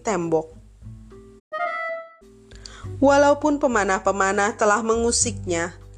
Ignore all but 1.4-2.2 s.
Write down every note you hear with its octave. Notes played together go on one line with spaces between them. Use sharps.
D#5
F5
E5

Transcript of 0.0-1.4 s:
tembok.